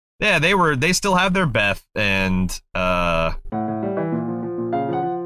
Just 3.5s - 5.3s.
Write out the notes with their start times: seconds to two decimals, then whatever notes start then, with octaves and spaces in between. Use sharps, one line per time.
3.52 A2 F#5
3.68 A2
3.83 G3
3.97 E3
4.12 A#2
4.28 F3
4.43 F3
4.58 A#2
4.73 C#3 F5
4.88 F3 F#5
5.03 F3